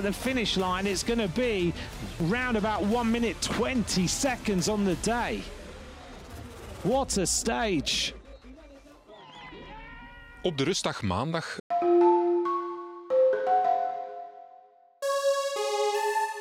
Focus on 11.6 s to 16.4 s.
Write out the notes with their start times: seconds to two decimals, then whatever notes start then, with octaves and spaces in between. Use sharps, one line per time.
11.70 F5
11.82 F4
12.01 A5
12.45 C#6
13.10 C5
13.33 G#4
13.47 F#5
13.65 F5
15.02 C#5
15.56 G#4
15.94 A5